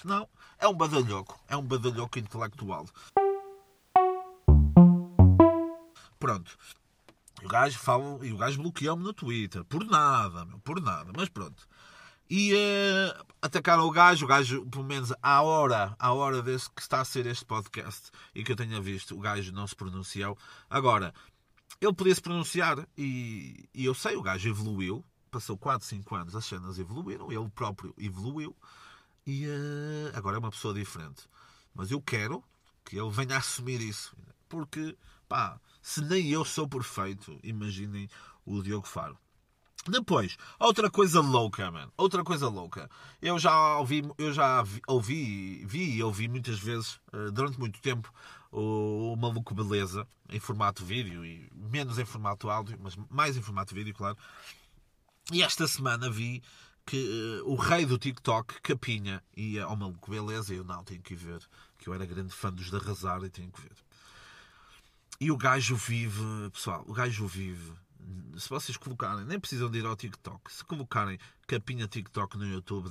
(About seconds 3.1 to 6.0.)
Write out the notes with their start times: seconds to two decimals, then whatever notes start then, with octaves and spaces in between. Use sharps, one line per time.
3.17 G4
3.96 F#4
4.48 D2
4.77 F3
5.19 F#2
5.40 E4